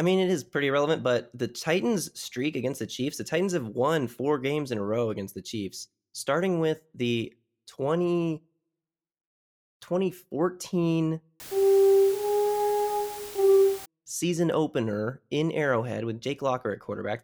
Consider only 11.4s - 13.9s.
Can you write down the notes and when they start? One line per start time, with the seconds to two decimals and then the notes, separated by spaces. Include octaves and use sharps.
11.52 G4
12.13 G#4
13.36 G4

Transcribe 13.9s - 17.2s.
season opener in Arrowhead with Jake Locker at quarterback.